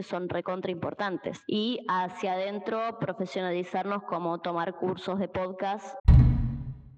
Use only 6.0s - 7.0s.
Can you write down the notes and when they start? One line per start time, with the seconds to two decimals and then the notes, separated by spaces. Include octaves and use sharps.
6.08 D3
6.13 D#3
6.19 B2
6.24 C#3